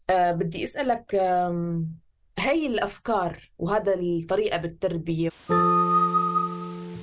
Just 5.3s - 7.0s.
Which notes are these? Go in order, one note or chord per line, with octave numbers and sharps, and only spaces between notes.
F3 A4 D#6 A6